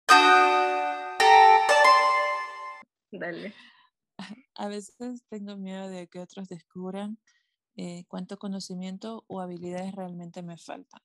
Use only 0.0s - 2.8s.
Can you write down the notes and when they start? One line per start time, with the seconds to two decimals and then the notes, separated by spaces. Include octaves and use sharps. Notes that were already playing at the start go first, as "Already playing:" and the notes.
0.09 D4 F#4 D#6 G6
1.20 G4 A4 A#5
1.69 D5 A5
1.84 C6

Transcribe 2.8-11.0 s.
Dale. A veces tengo miedo de que otros descubran eh, cuánto conocimiento o habilidades realmente me falta.